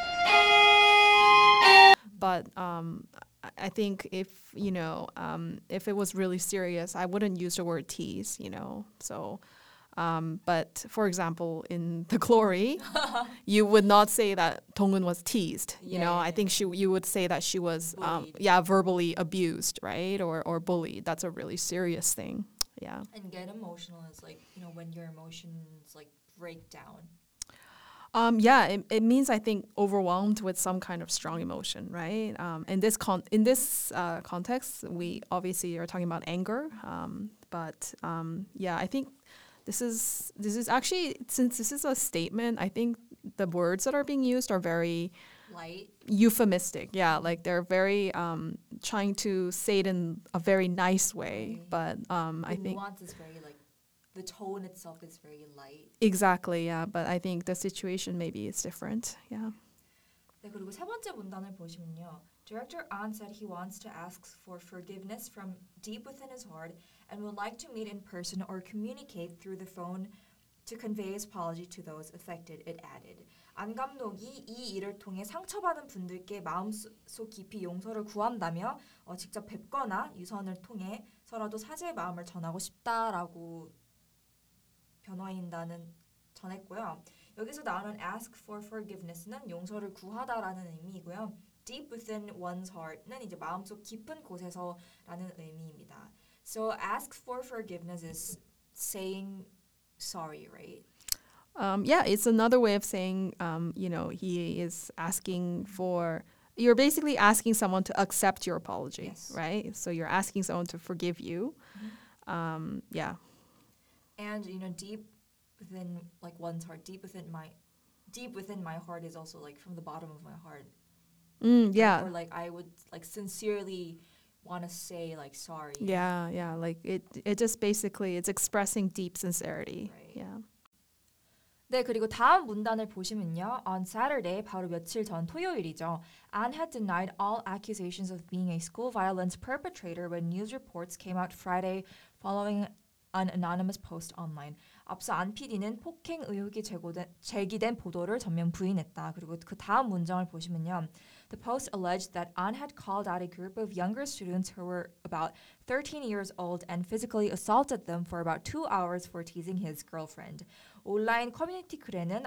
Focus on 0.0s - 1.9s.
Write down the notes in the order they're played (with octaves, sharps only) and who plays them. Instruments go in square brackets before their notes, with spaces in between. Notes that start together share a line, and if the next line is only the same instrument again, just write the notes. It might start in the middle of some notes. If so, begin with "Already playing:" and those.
Already playing: [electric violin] F5
[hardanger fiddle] G#4
[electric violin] C6
[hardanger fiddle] G4 [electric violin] A#5